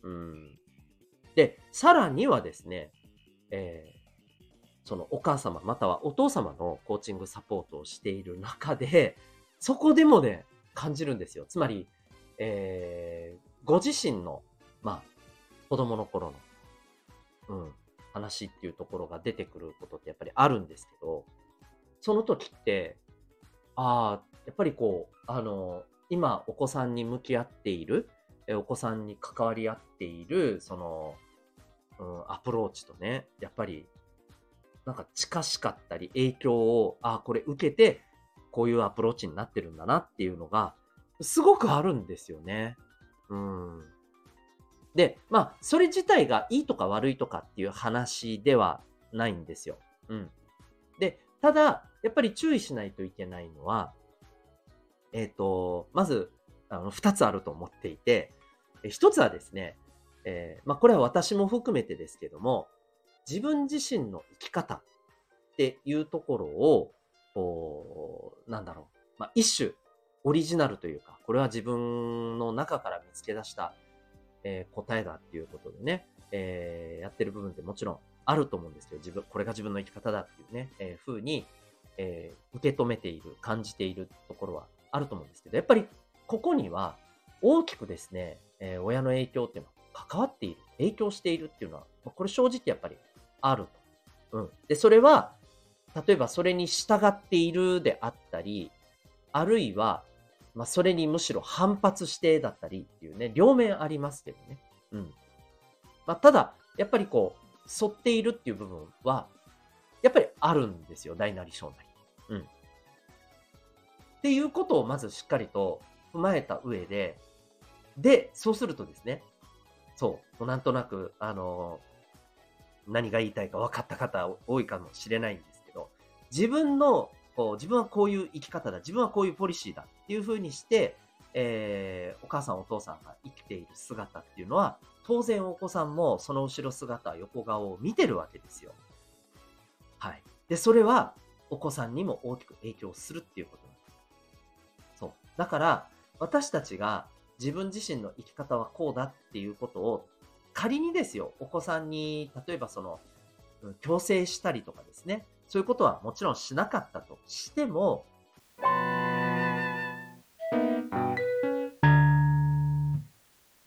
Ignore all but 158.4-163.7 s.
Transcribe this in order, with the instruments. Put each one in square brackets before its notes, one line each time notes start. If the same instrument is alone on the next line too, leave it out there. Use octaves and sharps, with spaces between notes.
[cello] B2 F3 [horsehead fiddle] B4 [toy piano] C#5 G5 C6 [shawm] A5
[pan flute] E5
[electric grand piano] A#3 B3 D#4
[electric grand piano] G2 B2 [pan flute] G5
[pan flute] B4 [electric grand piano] B6
[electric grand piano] C#4
[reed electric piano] D2 D3 A#5 G#6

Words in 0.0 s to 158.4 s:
うん。で、さらにはですね、えー、そのお母様またはお父様のコーチングサポートをしている中で、そこでもね、感じるんですよ。つまり、えー、ご自身の、まあ、子供の頃の、うん、話っていうところが出てくることってやっぱりあるんですけど、その時って、ああ、やっぱりこう、あの、今お子さんに向き合っている、お子さんに関わり合っている、その、うん、アプローチとね、やっぱり、なんか近しかったり、影響を、ああ、これ受けて、こういうアプローチになってるんだなっていうのが、すごくあるんですよね。うん。で、まあ、それ自体がいいとか悪いとかっていう話ではないんですよ。うん。で、ただ、やっぱり注意しないといけないのは、えっ、ー、と、まず、あの、二つあると思っていて、一つはですね、えー、まあ、これは私も含めてですけども、自分自身の生き方っていうところを、こう、なんだろう、まあ、一種、オリジナルというか、これは自分の中から見つけ出した、えー、答えだっていうことでね、えー、やってる部分ってもちろんあると思うんですけど、自分、これが自分の生き方だっていうね、えー、風に、えー、受け止めている、感じているところはあると思うんですけど、やっぱりここには大きくですね、えー、親の影響っていうのは関わっている、影響しているっていうのは、これ正直やっぱりあると。うん。で、それは、例えばそれに従っているであったり、あるいは、まあ、それにむしろ反発してだったりっていうね、両面ありますけどね。うん。まあ、ただ、やっぱりこう、沿っているっていう部分は、やっぱりあるんですよ。大なり小なり。うん。っていうことをまずしっかりと踏まえた上で、で、そうするとですね、そう、なんとなく、あの、何が言いたいか分かった方多いかもしれないんですけど、自分の、こう、自分はこういう生き方だ、自分はこういうポリシーだっていうふうにして、えー、お母さんお父さんが生きている姿っていうのは、当然お子さんもその後ろ姿、横顔を見てるわけですよ。はい。で、それはお子さんにも大きく影響するっていうことなんです。そう。だから、私たちが自分自身の生き方はこうだっていうことを、仮にですよ、お子さんに、例えばその、強制したりとかですね、そういうことはもちろんしなかったとしても、